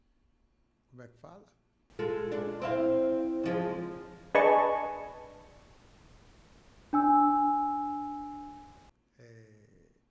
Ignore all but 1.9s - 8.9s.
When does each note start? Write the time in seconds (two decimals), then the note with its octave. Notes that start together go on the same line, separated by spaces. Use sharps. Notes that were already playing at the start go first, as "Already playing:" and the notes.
1.99 G#3 F4 A4
2.32 D4
2.62 C4 E4 F5
3.43 C#3 F3 G#3
4.34 D4 G#4 B4 D#5 A5 C#6
6.93 D4 G#5 E6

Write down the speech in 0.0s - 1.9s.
Como é que fala?